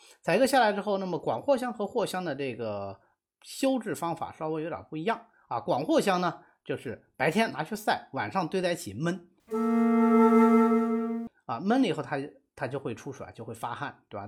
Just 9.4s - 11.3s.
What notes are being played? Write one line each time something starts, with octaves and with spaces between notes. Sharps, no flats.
A#3 A4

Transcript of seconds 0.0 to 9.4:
采割下来之后，那么广藿香和藿香的这个修治方法稍微有点不一样。啊，广藿香呢，就是白天拿去晒，晚上堆在一起焖